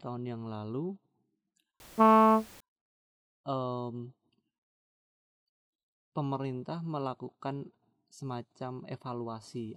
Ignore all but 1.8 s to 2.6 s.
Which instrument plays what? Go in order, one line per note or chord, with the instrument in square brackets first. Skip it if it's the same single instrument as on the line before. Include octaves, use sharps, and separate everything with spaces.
[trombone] A3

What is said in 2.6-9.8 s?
um, pemerintah melakukan semacam evaluasi